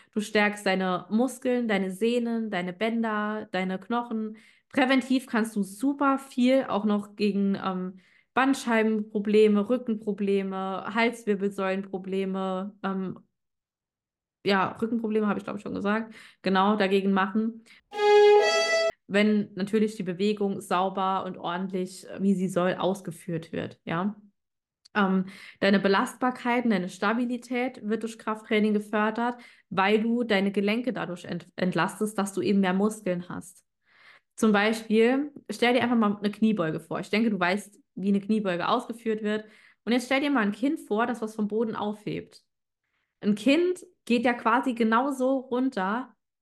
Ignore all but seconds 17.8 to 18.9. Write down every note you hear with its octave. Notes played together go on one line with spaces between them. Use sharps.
G#4
E5